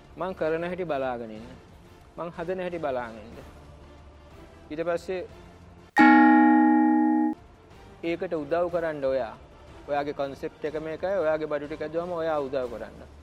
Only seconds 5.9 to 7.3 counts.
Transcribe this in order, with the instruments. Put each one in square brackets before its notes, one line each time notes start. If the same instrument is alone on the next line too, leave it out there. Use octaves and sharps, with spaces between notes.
[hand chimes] B3 D#4 G#5 A#6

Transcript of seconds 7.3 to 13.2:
ඒකට උදව් කරන්න ඔයා. ඔයාගේ concept එක මේකයි. ඔයාගේ බඩු ටික දුවම ඔයා උදව් කරන්න.